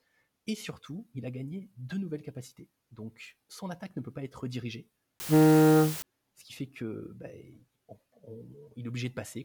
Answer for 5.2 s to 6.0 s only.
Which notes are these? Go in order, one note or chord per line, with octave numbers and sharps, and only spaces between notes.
D#3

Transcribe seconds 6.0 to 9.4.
ce qui fait que bah, il est obligé de passer.